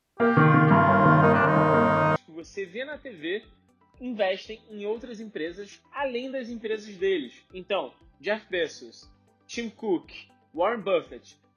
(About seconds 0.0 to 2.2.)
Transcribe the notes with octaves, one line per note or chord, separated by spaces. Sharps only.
A#3 G4
D#3
F4
D#3
G4
G2 F4
G1
D#3
A#3 D#4
D4
G1
D#4
G1
A#3